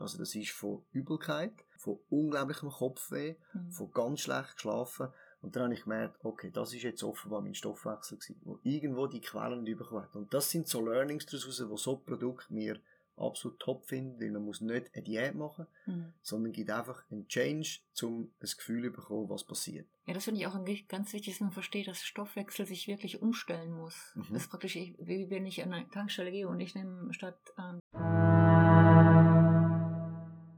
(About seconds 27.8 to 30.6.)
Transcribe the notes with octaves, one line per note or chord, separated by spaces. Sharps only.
G#2 E3